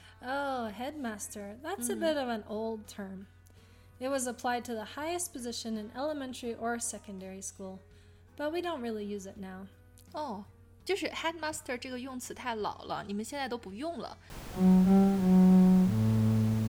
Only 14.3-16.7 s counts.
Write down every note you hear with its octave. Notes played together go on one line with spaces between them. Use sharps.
F#3
G3
F#3
A2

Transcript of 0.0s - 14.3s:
Oh, headmaster. That's a bit of an old term. It was applied to the highest position in elementary or secondary school, but we don't really use it now. 哦，就是 headmaster 这个用词太老了，你们现在都不用了。